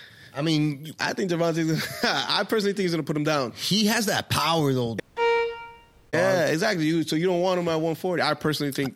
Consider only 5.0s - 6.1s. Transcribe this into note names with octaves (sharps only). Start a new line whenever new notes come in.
A#4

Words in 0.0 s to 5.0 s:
I mean, I think Gervonta. I personally think he's going to put him down. he has that power though, dog.